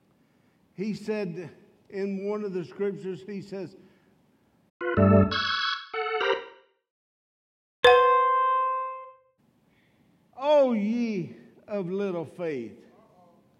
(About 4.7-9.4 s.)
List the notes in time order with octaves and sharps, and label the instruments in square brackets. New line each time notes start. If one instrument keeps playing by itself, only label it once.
[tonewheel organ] F4 B4
G2 G3 A3 A4
C#6 E6 F#6 G#6
A4 F#5
G4 A#4 C5 A#5 B5
[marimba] B4 F#5 [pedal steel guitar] C5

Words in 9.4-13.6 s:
O ye of little faith,